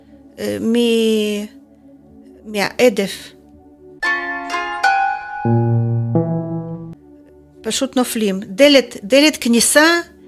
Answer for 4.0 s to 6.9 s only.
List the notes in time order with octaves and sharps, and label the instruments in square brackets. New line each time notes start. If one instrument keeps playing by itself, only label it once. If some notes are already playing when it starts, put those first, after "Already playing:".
[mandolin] C#4 F4 A5
F4 G#4 F5
G5 G#5 F#6
[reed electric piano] A#2
E3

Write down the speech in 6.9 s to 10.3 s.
פשוט נופלים. דלת, דלת כניסה